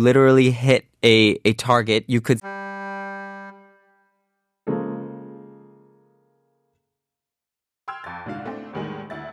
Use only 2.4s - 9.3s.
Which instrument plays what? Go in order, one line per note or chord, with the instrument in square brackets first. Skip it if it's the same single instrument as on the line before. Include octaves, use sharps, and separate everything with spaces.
[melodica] G3
[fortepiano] C#3 F3 G#3 A#3 G#4 A4
[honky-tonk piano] G5 C6 E6 F6 G#6
F2 A6
C2 G#2 D3 F#4 F5
A3 C4 D4
E2 A2 D#3 G3 G#3 G#5
D2 E4 A6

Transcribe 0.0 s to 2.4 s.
literally hit a, a target, you could